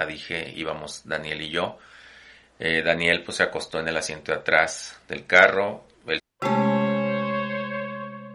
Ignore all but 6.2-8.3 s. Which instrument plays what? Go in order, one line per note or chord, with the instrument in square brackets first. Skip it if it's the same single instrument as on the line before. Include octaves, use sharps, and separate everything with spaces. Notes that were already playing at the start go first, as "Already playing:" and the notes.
[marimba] C3 G#3 A3 [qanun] C#4 G4 [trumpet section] C5 C#5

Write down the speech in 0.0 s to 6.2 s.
dije, íbamos Daniel y yo. Eh, Daniel pues se acostó en el asiento de atrás del carro, él